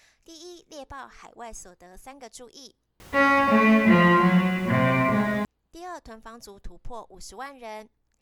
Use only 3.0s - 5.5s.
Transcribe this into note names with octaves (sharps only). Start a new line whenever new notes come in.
C#4
A3
F3
F#3
C3
G#3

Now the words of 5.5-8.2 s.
第二，囤房族突破五十万人；